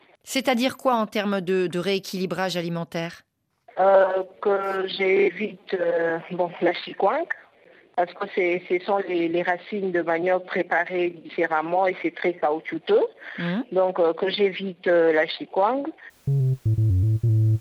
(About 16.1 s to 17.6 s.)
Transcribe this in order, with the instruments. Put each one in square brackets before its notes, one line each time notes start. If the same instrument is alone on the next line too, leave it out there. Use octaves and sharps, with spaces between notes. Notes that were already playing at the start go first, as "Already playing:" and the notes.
[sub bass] C#3
C3
A2
A2
F#2
A2
A#2
A2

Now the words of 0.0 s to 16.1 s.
C'est-à-dire quoi en termes de, rééquilibrage alimentaire? Euh, Que j'évite euh, bon, la chicoinque, parce que ce sont les, racines de manioc préparées différemment et c'est très caoutchouteux. Mmh. Donc euh, que j'évite la chikwang,